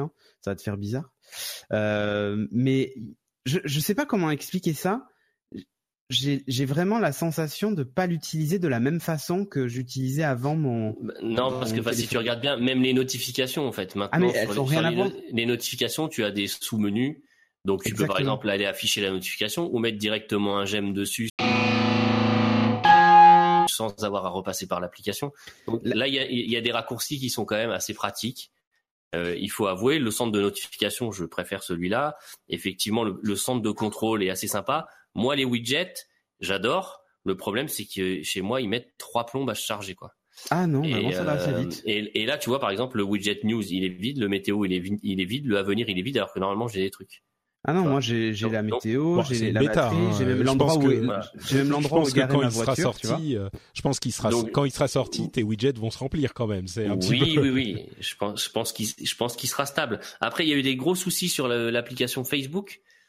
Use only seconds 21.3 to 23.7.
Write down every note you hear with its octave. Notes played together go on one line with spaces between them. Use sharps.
A2 B3
F3 G#5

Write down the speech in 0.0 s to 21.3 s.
Hein. Ça va te faire bizarre. Euh, mais je je sais pas comment expliquer ça. J'ai vraiment la sensation de pas l'utiliser de la même façon que j'utilisais avant mon. Bah, non, parce que si tu regardes bien, même les notifications en fait maintenant. Ah mais elles ont rien à voir. Les notifications, tu as des sous-menus. Donc tu peux par exemple aller afficher la notification ou mettre directement un j'aime dessus